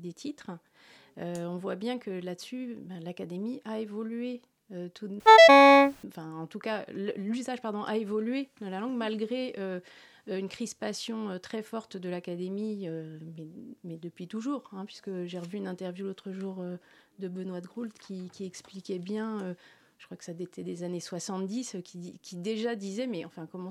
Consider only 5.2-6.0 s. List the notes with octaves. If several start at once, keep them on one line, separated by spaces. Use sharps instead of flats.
A4
E5
C#4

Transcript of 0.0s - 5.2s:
des titres. on voit bien que là-dessus, ben, l'Académie a évolué. Tout,